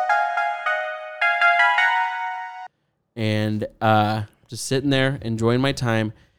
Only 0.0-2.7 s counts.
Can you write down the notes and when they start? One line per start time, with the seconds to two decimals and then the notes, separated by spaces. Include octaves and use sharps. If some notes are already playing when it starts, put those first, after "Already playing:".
Already playing: D#5 F#5
0.09 F5 G#5
0.37 F5 G#5
0.66 D#5 F#5
1.21 F5 G#5
1.41 F5 G#5
1.59 G#5 B5
1.78 F#5 A#5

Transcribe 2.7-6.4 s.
and uh, just sitting there enjoying my time,